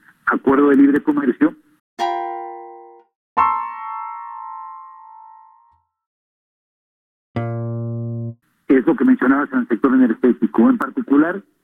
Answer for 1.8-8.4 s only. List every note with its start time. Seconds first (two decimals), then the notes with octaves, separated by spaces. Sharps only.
1.99 F4 A#4 G5 B5
3.37 A5 A#5 C6 C#6 E6
7.36 A#2